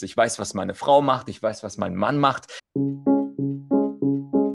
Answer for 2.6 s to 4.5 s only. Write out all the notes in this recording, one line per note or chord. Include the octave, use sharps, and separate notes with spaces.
C#3
G#3 C#4
C#3
G#3 C#4
C#3
G#3 C#4